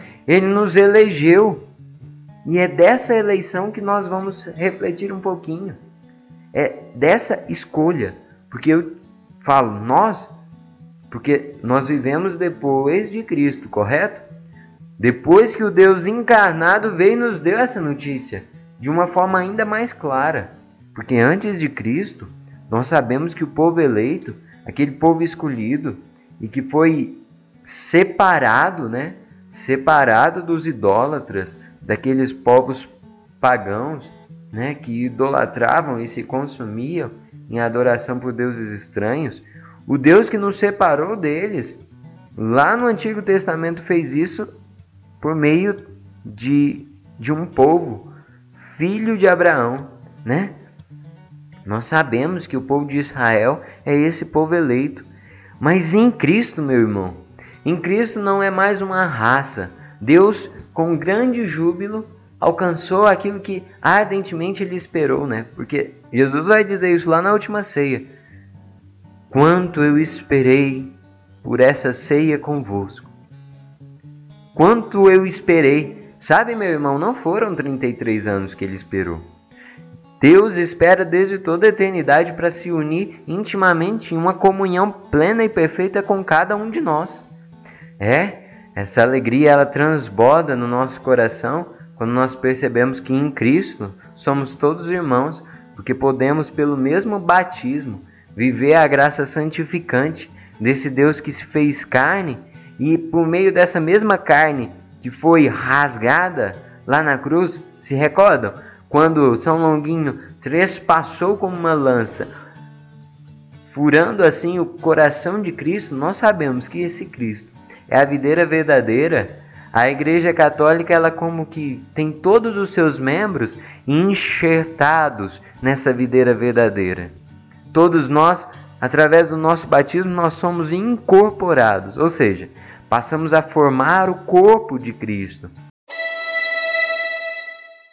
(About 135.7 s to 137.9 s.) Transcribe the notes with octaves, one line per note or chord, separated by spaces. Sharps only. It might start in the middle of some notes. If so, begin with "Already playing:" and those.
E5 B6